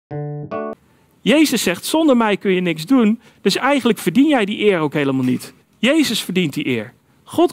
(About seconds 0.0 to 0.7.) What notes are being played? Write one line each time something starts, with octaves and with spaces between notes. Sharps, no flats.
D3
A3 D4 F#4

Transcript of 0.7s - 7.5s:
Jezus zegt, zonder mij kun je niks doen. Dus eigenlijk verdien jij die eer ook helemaal niet. Jezus verdient die eer. God